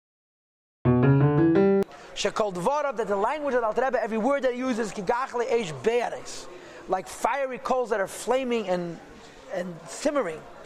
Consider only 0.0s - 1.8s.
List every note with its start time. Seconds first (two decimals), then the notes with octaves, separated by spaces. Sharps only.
0.85 B2
1.03 C#3
1.20 D3
1.38 E3
1.55 G3